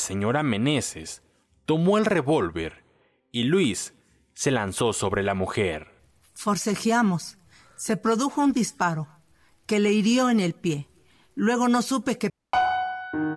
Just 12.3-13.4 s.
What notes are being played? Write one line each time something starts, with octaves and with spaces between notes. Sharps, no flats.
F#5
D#3